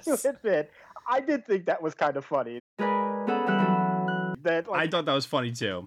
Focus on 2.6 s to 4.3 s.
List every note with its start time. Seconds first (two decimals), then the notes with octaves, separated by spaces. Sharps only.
2.78 G#3 G#4 A#4 B4 D5 G#5
3.27 B3 C#4 G#4 A4 F#5 A5
3.46 E3 G3 G4 E5 F#5 F#6
3.59 E3 F#3 A4
4.08 F#6